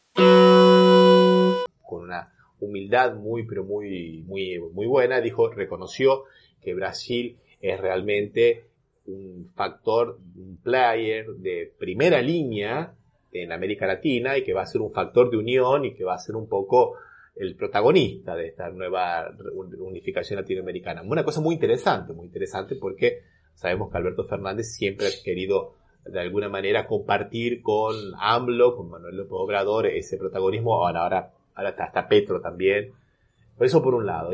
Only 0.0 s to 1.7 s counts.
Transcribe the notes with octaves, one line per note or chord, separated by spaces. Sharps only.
F#3 B4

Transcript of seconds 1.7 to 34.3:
con una humildad muy, pero muy, muy, muy buena, dijo, reconoció que Brasil es realmente un factor, un player de primera línea en América Latina y que va a ser un factor de unión y que va a ser un poco el protagonista de esta nueva unificación latinoamericana. Una cosa muy interesante, muy interesante porque sabemos que Alberto Fernández siempre ha querido de alguna manera compartir con AMLO, con Manuel López Obrador, ese protagonismo, ahora, ahora, ahora hasta, hasta Petro también. Por eso por un lado.